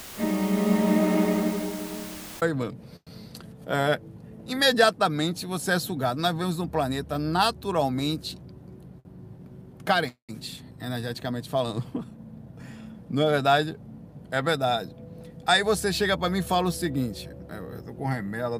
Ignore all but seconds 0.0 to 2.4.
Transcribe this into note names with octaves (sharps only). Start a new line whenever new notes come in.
F#3 G3 A3 D#4 G#4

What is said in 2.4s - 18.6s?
aí, mano. É, imediatamente você é sugado. Nós vemos um planeta naturalmente carente, energeticamente falando. Não é verdade? É verdade. Aí você chega para mim e fala o seguinte: é, eu tô com remela,